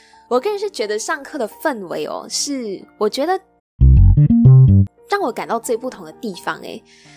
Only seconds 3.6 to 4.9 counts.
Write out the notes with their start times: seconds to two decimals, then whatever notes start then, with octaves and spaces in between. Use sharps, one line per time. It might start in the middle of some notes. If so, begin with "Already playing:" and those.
3.81 C2
3.97 F#1
4.17 D3
4.30 A#3
4.45 C3
4.68 G2